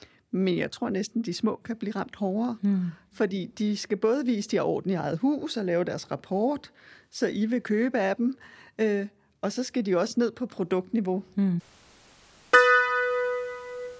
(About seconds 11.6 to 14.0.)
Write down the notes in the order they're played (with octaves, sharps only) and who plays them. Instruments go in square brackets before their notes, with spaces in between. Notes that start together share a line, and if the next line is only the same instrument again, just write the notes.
[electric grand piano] B4 D#6 F#6 A6